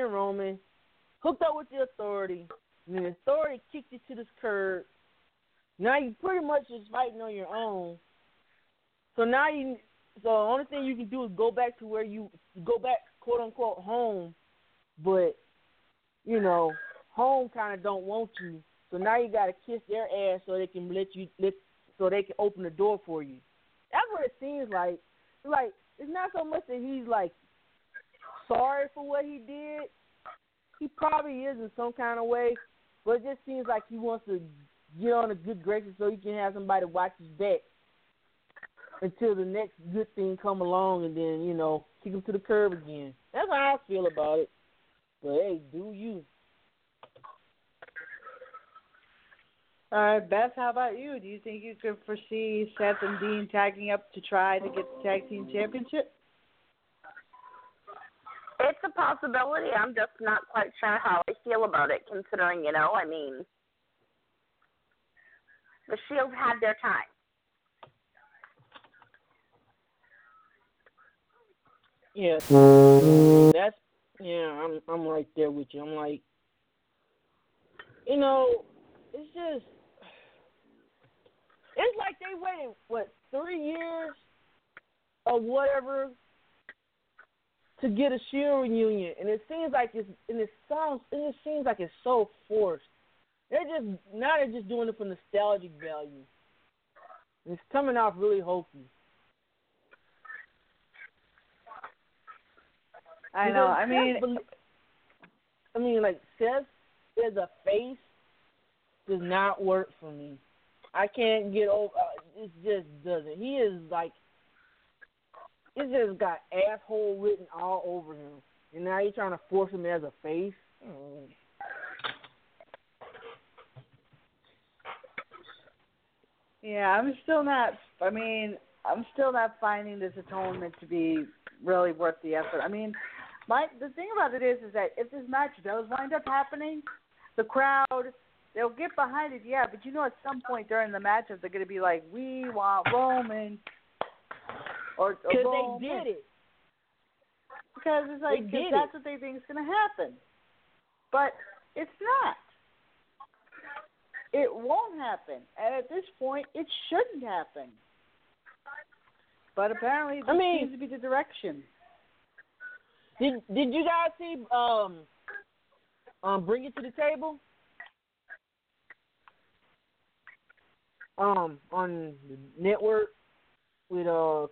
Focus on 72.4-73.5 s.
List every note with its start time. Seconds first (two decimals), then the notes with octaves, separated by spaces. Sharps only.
72.51 C#3
73.02 D#3